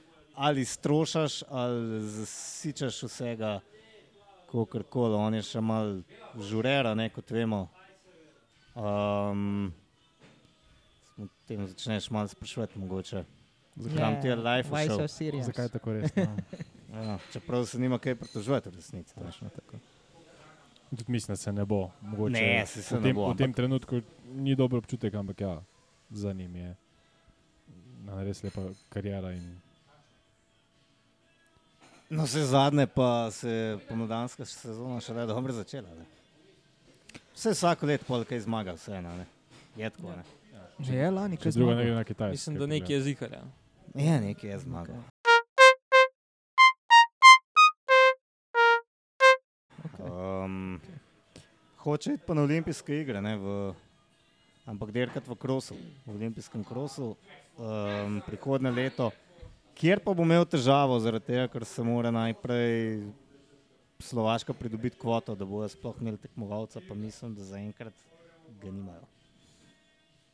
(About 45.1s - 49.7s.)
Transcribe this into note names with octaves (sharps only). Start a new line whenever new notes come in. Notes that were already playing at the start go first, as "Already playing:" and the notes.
A#4
C5
C5
C6
A#5
C6
D#6
C5
A#4
C5